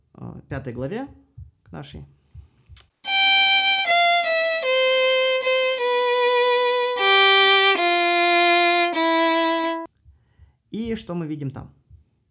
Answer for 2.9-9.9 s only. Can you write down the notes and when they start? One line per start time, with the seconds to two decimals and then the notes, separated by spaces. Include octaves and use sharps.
3.09 G5
3.87 F5
4.26 E5
4.65 C5
5.43 C5
5.82 B4
7.00 G4
7.78 F4
8.95 E4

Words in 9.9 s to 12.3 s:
И что мы видим там?